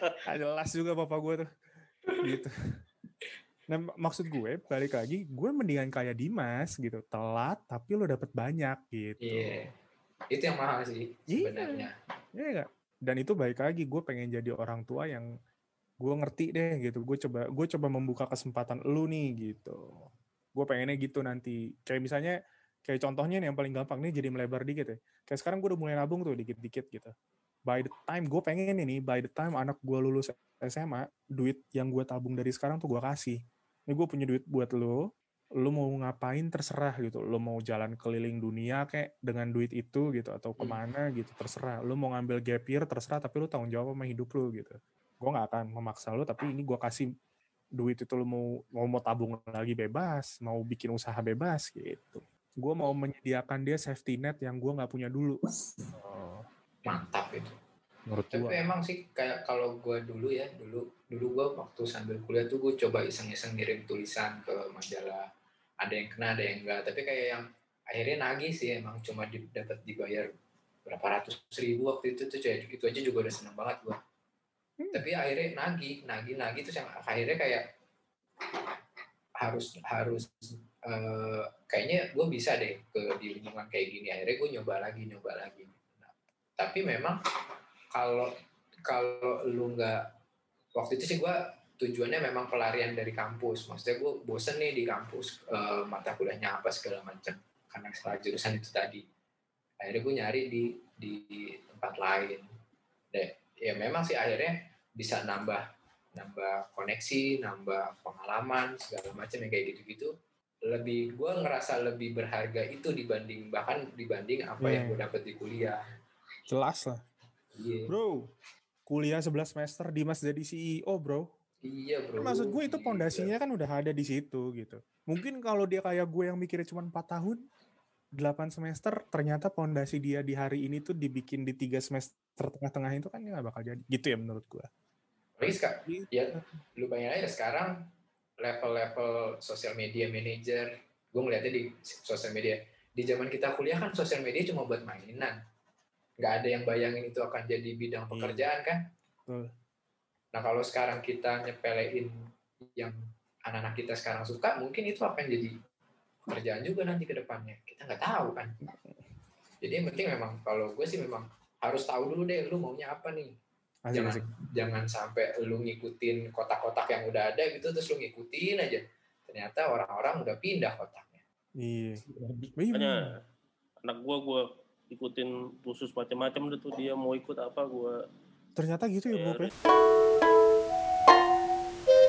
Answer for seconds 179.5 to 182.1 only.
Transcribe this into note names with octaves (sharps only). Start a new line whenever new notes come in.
E4 F#4 A4
E4 A4
F#5
F4 A#5 C6
C5 D#5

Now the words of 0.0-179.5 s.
Jelas juga bapak gue tuh. Gitu. Nah, mak- maksud gue balik lagi, gue mendingan kayak Dimas gitu, telat tapi lo dapet banyak gitu. Iya. Itu yang mahal sih Iya. sebenarnya. Iya nggak? Dan itu baik lagi, gue pengen jadi orang tua yang gue ngerti deh gitu. Gue coba gue coba membuka kesempatan lu nih gitu. Gue pengennya gitu nanti. Kayak misalnya kayak contohnya nih yang paling gampang nih jadi melebar dikit ya. Kayak sekarang gue udah mulai nabung tuh dikit-dikit gitu. By the time gue pengen ini, by the time anak gue lulus SMA, duit yang gue tabung dari sekarang tuh gue kasih. Ini gue punya duit buat lo, lo mau ngapain terserah gitu. Lo mau jalan keliling dunia kayak dengan duit itu gitu atau ke mana gitu terserah. Lo mau ngambil gap year terserah tapi lo tanggung jawab sama hidup lo gitu. Gue nggak akan memaksa lo tapi ini gue kasih duit itu lo mau mau mau tabung lagi bebas, mau bikin usaha bebas gitu. Gue mau menyediakan dia safety net yang gue nggak punya dulu. Mantap itu. Menurut Tapi gue. emang sih kayak kalau gue dulu ya, dulu dulu gue waktu sambil kuliah tuh gue coba iseng-iseng ngirim tulisan ke majalah. Ada yang kena, ada yang enggak. Tapi kayak yang akhirnya nagih sih emang cuma di- dapat dibayar berapa ratus ribu waktu itu tuh kayak itu aja juga udah seneng banget gue. Hmm. Tapi akhirnya nagih, nagih, nagih terus yang akhirnya kayak harus harus eh, kayaknya gue bisa deh ke di lingkungan kayak gini. Akhirnya gue nyoba lagi, nyoba lagi. Nah, tapi memang kalau kalau lu nggak waktu itu sih gue tujuannya memang pelarian dari kampus maksudnya gue bosen nih di kampus eh, mata kuliahnya apa segala macam karena salah jurusan itu tadi akhirnya gue nyari di di tempat lain deh ya memang sih akhirnya bisa nambah nambah koneksi nambah pengalaman segala macam yang kayak gitu-gitu lebih gue ngerasa lebih berharga itu dibanding bahkan dibanding apa yang Hmm. gue dapet di kuliah Jelas lah. iya Bro, kuliah 11 semester Dimas jadi CEO bro. Iya bro. Maksud gue itu Iya. pondasinya kan udah ada di situ gitu. Mungkin kalau dia kayak gue yang mikirnya cuma 4 tahun, 8 semester, ternyata pondasi dia di hari ini tuh dibikin di tiga semester tengah-tengah itu kan nggak bakal jadi. Gitu ya menurut gue. Apalagi sekarang, ya lu bayangin aja sekarang level-level sosial media manager, gue ngeliatnya di sosial media. Di zaman kita kuliah kan sosial media cuma buat mainan. Nggak ada yang bayangin itu akan jadi bidang pekerjaan kan. Betul. Nah kalau sekarang kita nyepelein yang anak-anak kita sekarang suka, mungkin itu akan jadi pekerjaan juga nanti ke depannya. Kita nggak tahu kan. Jadi yang penting memang kalau gue sih memang harus tahu dulu deh lu maunya apa nih. Asik, jangan asik. jangan sampai lu ngikutin kotak-kotak yang udah ada gitu terus lu ngikutin aja ternyata orang-orang udah pindah kotaknya Iya. Makanya anak gua gua ikutin khusus macam-macam deh tuh dia mau ikut apa gua Ternyata gitu ya, Bob ya?